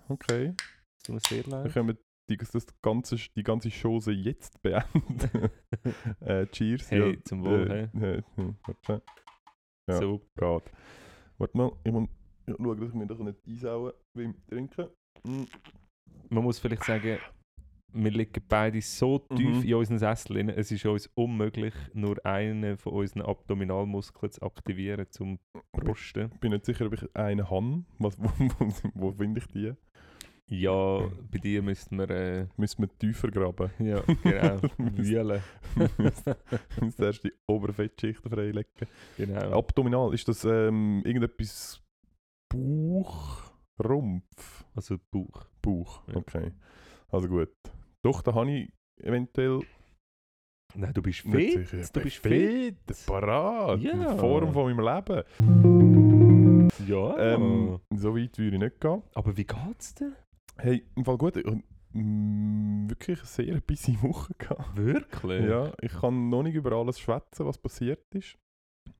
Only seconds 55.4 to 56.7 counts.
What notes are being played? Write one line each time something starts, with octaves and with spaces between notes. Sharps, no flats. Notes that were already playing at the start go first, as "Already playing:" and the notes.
Already playing: A2
F3
F3 F4
A2 D#4
A2 D#4
A2 D#4
F4
F3 D#4
F3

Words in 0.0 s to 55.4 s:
Okay. Es tut mir sehr leid. wir die, das ganze, die ganze Chose jetzt beenden. äh, cheers. Hey, ja, zum Wohl, äh, hm, warte. Ja. So, Geht. Warte mal, ich muss schauen, dass ich mir das nicht einsauen beim Trinken. Mm. man muss vielleicht sagen, wir liegen beide so tief Mhm. in unseren Sessel drin, es ist uns unmöglich, nur einen von unseren Abdominalmuskeln zu aktivieren zum Brusten. Ich bin nicht sicher, ob ich einen habe. Was, wo, wo, wo finde ich die? Ja, bei dir müssten wir, äh, Müssen wir tiefer graben. ja, genau, wühlen. Müssen erst die Oberfettschichten freilegen. Genau. Abdominal, ist das ähm, irgendetwas Bauch, Rumpf? Also Bauch. Bauch, Ja. okay. Also gut. Doch, da habe ich eventuell Nein, du bist fit. sicher. Du bist fit. fit, parat, Ja. in Form von meinem Leben.